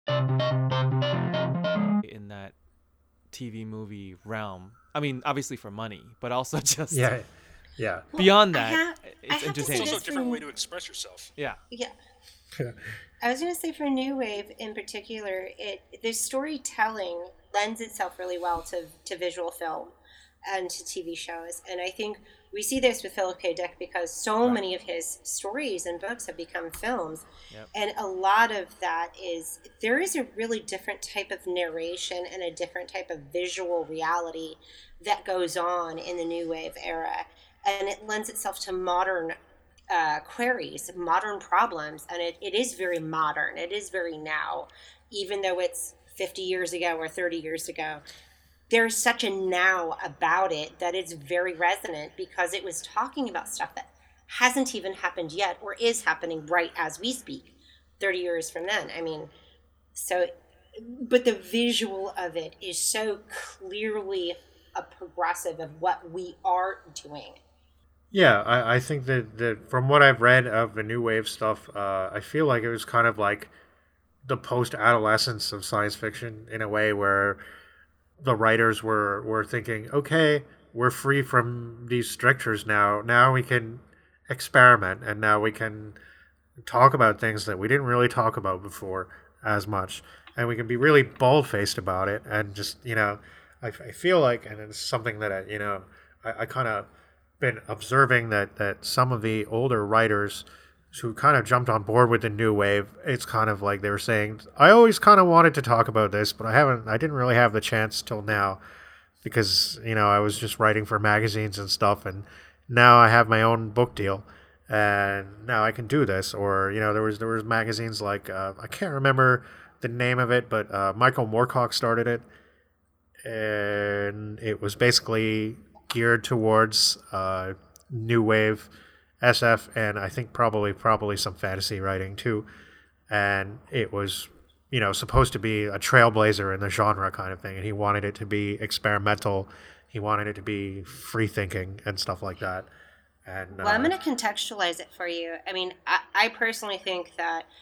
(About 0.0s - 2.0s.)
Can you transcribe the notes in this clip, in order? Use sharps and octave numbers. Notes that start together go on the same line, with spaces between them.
C3 D5
C3
D#5
C3
C3 C5
C3
D5
F3
C3 D#5
F3
D#5
G#3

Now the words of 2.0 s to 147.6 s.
in that TV movie realm. I mean, obviously for money, but also just Yeah, yeah, beyond that, ha- it's have to say It's also a different way to express yourself. yeah. Yeah. I was going to say for New Wave in particular, it the storytelling lends itself really well to, to visual film and to TV shows. And I think we see this with Philip K. Dick because so many of his stories and books have become films. Yep. And a lot of that is there is a really different type of narration and a different type of visual reality that goes on in the New Wave era. And it lends itself to modern uh, queries, modern problems, and it, it is very modern. It is very now, even though it's 50 years ago or 30 years ago. There's such a now about it that it's very resonant because it was talking about stuff that hasn't even happened yet or is happening right as we speak 30 years from then. I mean, so, but the visual of it is so clearly a progressive of what we are doing. yeah. I, I think that, that from what I've read of the new wave stuff, uh, I feel like it was kind of like the post adolescence of science fiction in a way where the writers were were thinking, okay, we're free from these strictures now. Now we can experiment, and now we can talk about things that we didn't really talk about before as much, and we can be really bald faced about it, and just you know, I, I feel like, and it's something that I, you know, I, I kind of been observing that that some of the older writers who kind of jumped on board with the new wave. It's kind of like they were saying i always kind of wanted to talk about this but i haven't i didn't really have the chance till now because you know i was just writing for magazines and stuff and now i have my own book deal and now i can do this. Or you know there was there was magazines like uh, i can't remember the name of it but uh, michael moorcock started it and it was basically geared towards uh, new wave SF and I think probably probably some fantasy writing too. And it was, you know, supposed to be a trailblazer in the genre kind of thing. And he wanted it to be experimental. He wanted it to be free thinking and stuff like that. And Well, I'm uh, going to contextualize it for you. I mean, I, I personally think that